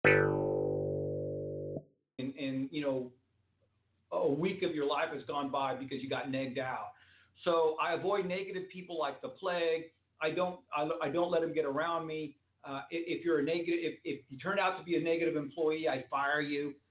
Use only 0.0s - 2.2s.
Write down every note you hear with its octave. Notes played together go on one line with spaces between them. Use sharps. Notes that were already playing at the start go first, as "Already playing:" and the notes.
G1 G4 A4 B4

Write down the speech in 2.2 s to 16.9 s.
and and you know a week of your life has gone by because you got negged out. So I avoid negative people like the plague. I don't I, I don't let them get around me. Uh, if, if you're a negative, if, if you turn out to be a negative employee, I fire you.